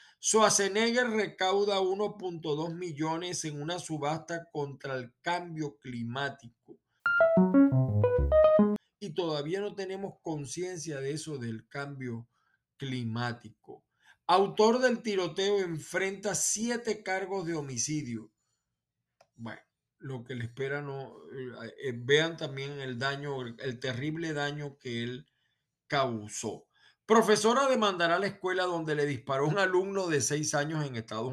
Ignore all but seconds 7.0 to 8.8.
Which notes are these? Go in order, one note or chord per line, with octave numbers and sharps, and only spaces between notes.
F6
E5
F#3
C#4
C3
G#2
B4
C#2
D#5
D#5
G#3